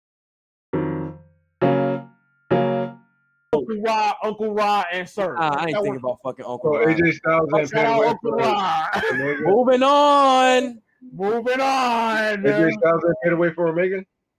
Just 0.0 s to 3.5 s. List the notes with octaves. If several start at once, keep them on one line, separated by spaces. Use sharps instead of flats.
F2 D#3 F#3
C#3 F#3 A#3 C#4
C#3 F#3 A#3 C#4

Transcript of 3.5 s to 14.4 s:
Uncle Ra, Uncle Ra, and Sir. Nah, I ain't thinking one- about fucking Uncle. Oh, so Ron. AJ Styles Oh, ain't shout paid out away Uncle Ra. Moving on. Moving on. AJ Styles ain't paid away for Omega.